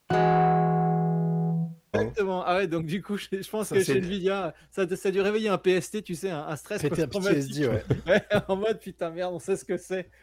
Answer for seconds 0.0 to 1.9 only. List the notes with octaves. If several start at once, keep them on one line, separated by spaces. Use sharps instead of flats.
E3 G#3 F#4 F#5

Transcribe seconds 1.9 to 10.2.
hein. Exactement. Ah ouais, donc du coup, je, je pense Ça, que chez Nvidia, ça, ça a dû réveiller un PST, tu sais, un, un stress Péter un. PTSD, ouais. Ouais, en mode putain merde, on sait ce que c'est.